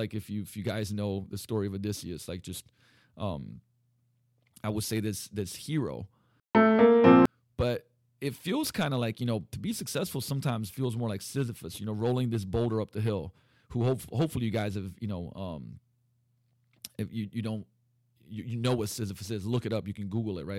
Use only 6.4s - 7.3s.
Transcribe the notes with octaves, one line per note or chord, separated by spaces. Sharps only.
A3
A#3
A#2 F3 C4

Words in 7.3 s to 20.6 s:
but it feels kind of like you know to be successful sometimes feels more like Sisyphus, you know, rolling this boulder up the hill. Who hope, hopefully you guys have you know um, if you you don't you, you know what Sisyphus is, look it up. You can Google it, right?